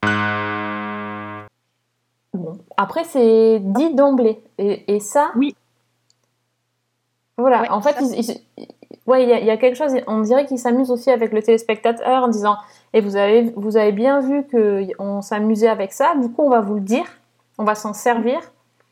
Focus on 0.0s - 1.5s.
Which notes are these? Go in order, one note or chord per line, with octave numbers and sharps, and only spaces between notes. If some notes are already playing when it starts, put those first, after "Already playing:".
G#2 F#6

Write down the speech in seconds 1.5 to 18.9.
Bon. Après, c'est dit d'emblée. Et, et, ça. Oui. Voilà, en fait, il, ouais, il, y a, il y, a quelque chose, on dirait qu'il s'amuse aussi avec le téléspectateur en disant Et vous avez, vous avez bien vu qu'on s'amusait avec ça, du coup, on va vous le dire, on va s'en servir.